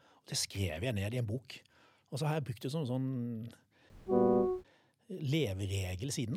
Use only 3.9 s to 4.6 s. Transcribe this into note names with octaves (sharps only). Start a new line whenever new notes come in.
A#2 G3 B3 F#4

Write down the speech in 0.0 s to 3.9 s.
Og det skrev jeg ned i en bok. Og så har jeg brukt det som sånn